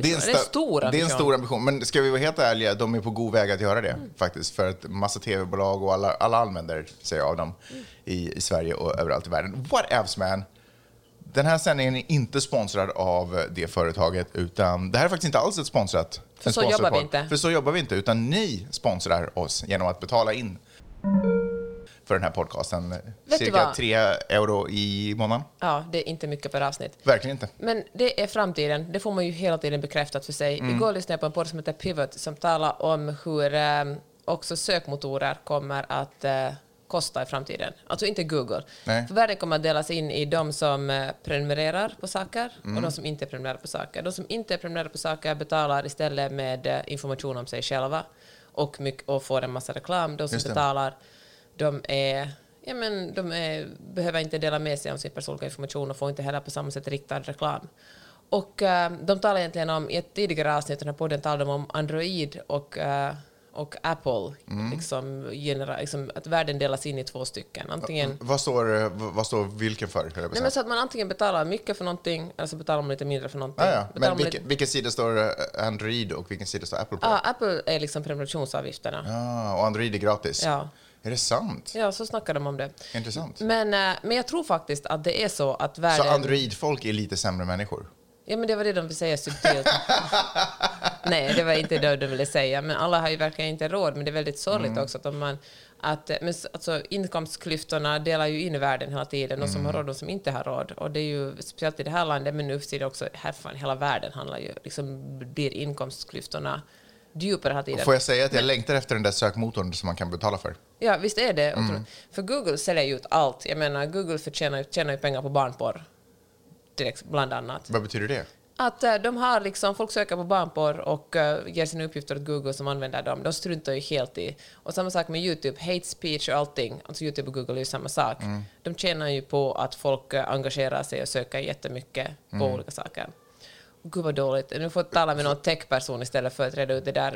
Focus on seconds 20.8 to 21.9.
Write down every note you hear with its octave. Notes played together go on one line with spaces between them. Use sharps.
G3
F#3
A#4